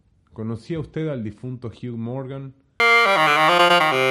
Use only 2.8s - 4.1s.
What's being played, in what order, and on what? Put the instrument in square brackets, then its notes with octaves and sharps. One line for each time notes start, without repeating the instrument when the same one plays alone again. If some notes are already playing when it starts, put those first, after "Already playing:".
Already playing: [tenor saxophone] A#3
G3
D#3
D3
D#3
F3
F3
F3
D#3
C3